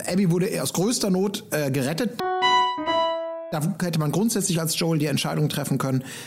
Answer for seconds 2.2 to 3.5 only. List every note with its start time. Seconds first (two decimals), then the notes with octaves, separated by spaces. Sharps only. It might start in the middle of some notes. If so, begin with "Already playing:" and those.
Already playing: F#4
2.42 B5
2.78 D#4
2.87 E4 B5